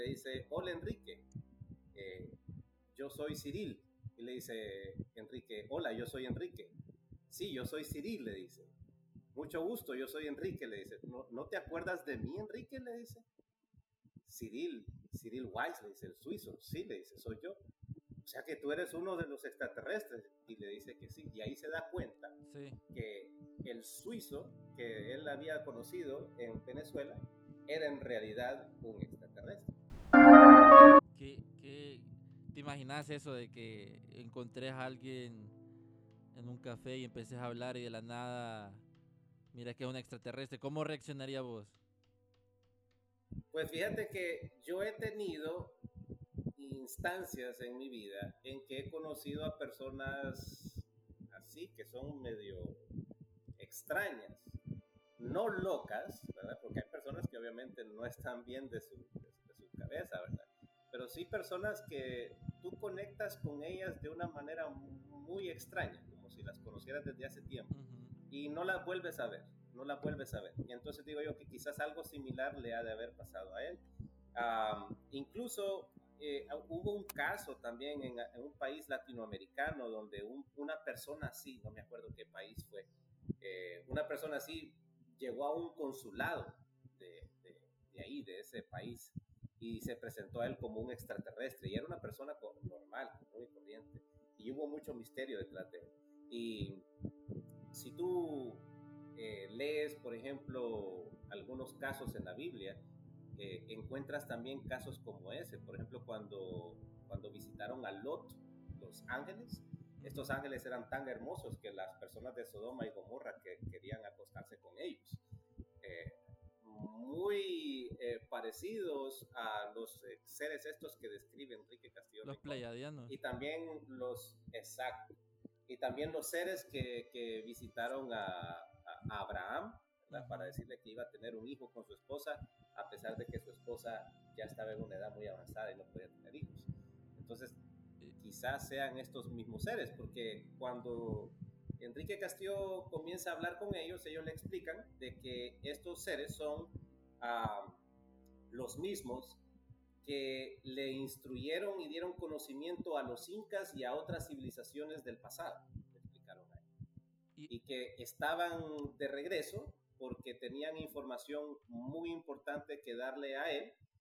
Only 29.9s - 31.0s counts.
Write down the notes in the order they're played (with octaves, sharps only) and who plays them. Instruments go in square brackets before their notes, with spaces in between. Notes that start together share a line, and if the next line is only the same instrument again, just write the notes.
[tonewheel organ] C4 D4 [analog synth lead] F5
[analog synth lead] D#5
D#5
C#5
[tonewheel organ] D4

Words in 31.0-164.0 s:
¿Qué, qué, te imaginas eso de que encontré a alguien en un café y empecé a hablar y de la nada, mira que es un extraterrestre? ¿Cómo reaccionaría vos? Pues fíjate que yo he tenido instancias en mi vida en que he conocido a personas así, que son medio extrañas, no locas, ¿verdad? Porque hay personas que obviamente no están bien de su, de su cabeza, ¿verdad? Pero sí personas que tú conectas con ellas de una manera muy extraña, como si las conocieras desde hace tiempo, y no las vuelves a ver, no las vuelves a ver. Y entonces digo yo que quizás algo similar le ha de haber pasado a él. incluso eh, hubo un caso también en, un país latinoamericano donde una persona así, no me acuerdo qué país fue, eh, una persona así llegó a un consulado de, ahí, de ese país, y se presentó a él como un extraterrestre, y era una persona normal, muy corriente, y hubo mucho misterio detrás de él. Y si tú eh, lees, por ejemplo, algunos casos en la Biblia, eh, encuentras también casos como ese. Por ejemplo, cuando, cuando visitaron a Lot, los ángeles, estos ángeles eran tan hermosos que las personas de Sodoma y Gomorra que querían acostarse con ellos. Eh, muy eh, parecidos a los seres estos que describe Enrique Castillo. Los pleiadianos. Y también los, exacto, y también los seres que, que visitaron a, a Abraham, para decirle que iba a tener un hijo con su esposa, a pesar de que su esposa ya estaba en una edad muy avanzada y no podía tener hijos. Entonces, quizás sean estos mismos seres, porque cuando Enrique Castillo comienza a hablar con ellos, ellos le explican de que estos seres son ah, los mismos que le instruyeron y dieron conocimiento a los incas y a otras civilizaciones del pasado, le explicaron y que estaban de regreso porque tenían información muy importante que darle a él